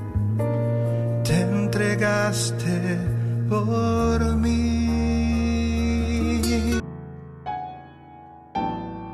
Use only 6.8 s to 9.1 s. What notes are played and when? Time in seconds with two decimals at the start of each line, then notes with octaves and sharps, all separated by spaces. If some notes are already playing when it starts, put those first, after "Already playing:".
Already playing: E2 C#3 F#3 A3
7.46 F#5 G#5
8.55 A1 A2 F#3 B3 D4 G5 A5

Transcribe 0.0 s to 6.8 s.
te entregaste por mí.